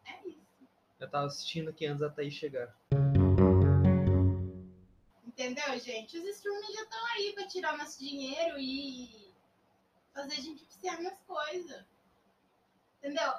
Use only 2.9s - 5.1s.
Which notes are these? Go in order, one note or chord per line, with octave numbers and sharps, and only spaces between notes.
C#3
F#2
F#2
C#3
F#3
F#2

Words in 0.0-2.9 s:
É isso. Eu tava assistindo aqui antes da Thaís chegar.